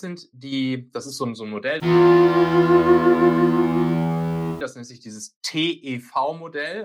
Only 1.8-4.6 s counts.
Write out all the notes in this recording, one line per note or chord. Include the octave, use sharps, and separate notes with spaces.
E2 F4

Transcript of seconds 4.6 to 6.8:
das nennt sich dieses TEV-Modell,